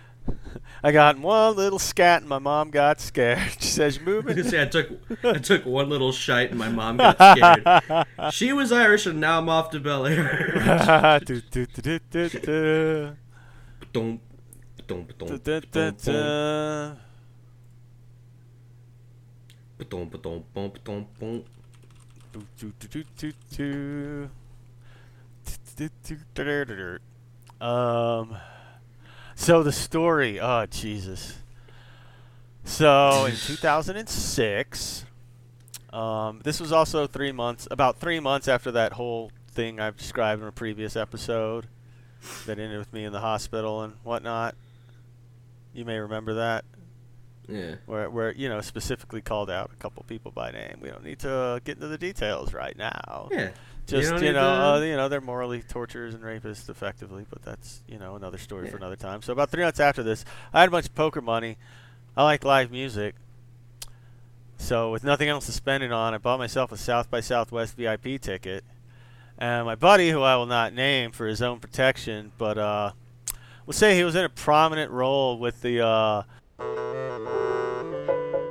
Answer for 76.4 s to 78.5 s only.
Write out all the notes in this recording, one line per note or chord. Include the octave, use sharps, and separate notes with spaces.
B2 A4
B2
C3
B2
A2
B2 A4
G4
F#4
G4
E3
D3 C5
B4
B4